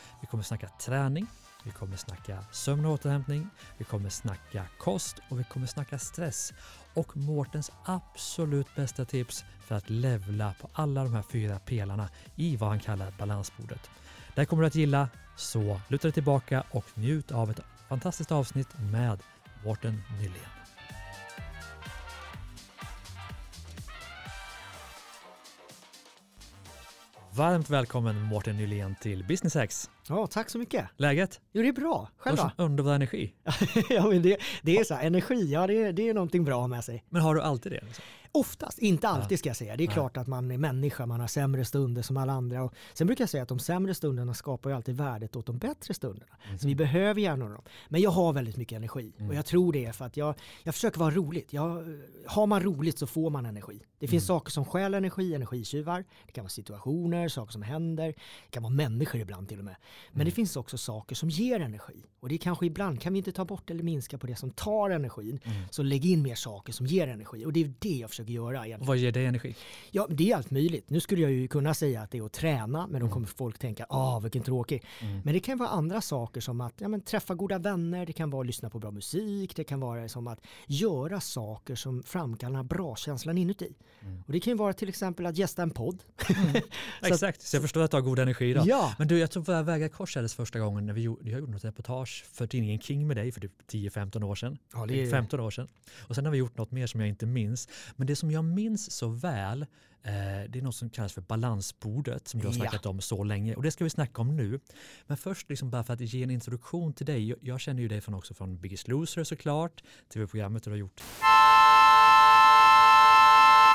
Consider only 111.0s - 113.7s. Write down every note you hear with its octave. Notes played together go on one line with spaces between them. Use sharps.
A5 C6 E6